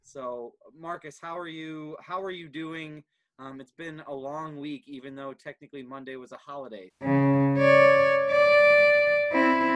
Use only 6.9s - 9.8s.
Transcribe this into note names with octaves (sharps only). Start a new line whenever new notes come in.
C#3
C#5 D5
D5
C4 E4